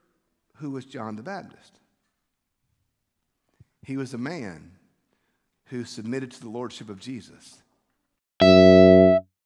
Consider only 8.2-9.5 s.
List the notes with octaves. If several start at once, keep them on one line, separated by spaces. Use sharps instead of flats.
F#2 E5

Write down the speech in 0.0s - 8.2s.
who was John the Baptist? He was a man who submitted to the lordship of Jesus.